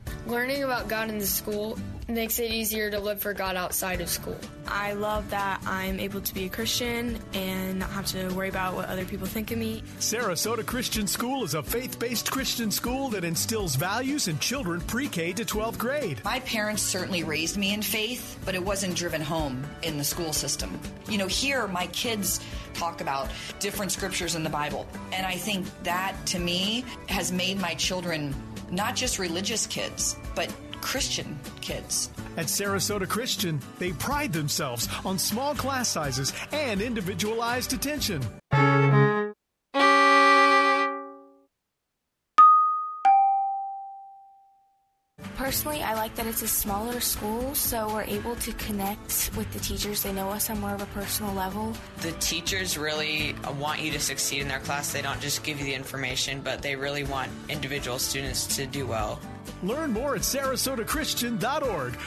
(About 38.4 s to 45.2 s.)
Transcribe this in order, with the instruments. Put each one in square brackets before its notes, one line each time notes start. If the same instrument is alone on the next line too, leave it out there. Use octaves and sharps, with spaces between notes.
[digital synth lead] C#3 [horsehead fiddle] C#4 A4
[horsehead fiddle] G#3
[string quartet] C#4 G4
[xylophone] D#6
G5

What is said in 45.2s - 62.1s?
Personally, I like that it's a smaller school, so we're able to connect with the teachers. They know us on more of a personal level. The teachers really want you to succeed in their class. They don't just give you the information, but they really want individual students to do well. Learn more at sarasotachristian.org.